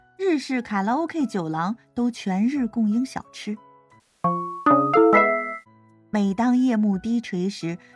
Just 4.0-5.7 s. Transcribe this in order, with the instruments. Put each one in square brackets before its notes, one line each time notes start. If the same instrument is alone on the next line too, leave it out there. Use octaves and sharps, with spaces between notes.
[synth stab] F3 [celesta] C#6
[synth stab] C#3 D4 [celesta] D#6
[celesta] E4 A4 E6 [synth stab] F5
[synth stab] G#3 B3 E5 [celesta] E6 B6 C7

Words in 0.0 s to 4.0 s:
日式卡拉 OK 酒廊都全日供应小吃。